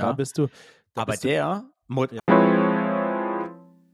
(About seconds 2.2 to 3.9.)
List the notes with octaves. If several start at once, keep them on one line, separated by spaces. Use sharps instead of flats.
F3 G#3 C4 E4 B4 C#5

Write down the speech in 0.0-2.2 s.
da bist du. Da aber bist der, du, ja.